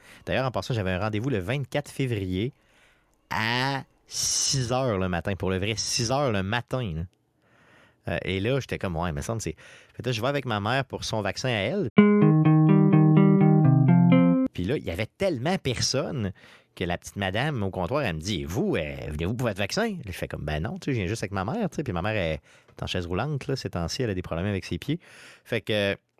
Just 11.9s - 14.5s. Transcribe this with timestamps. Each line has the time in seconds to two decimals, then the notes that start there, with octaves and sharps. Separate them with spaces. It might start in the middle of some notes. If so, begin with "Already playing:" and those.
11.98 G#3
12.22 D#3
12.45 D#3
12.69 G3
12.93 D#3
13.17 G3
13.41 D#3
13.65 C3
13.88 F3
14.12 C4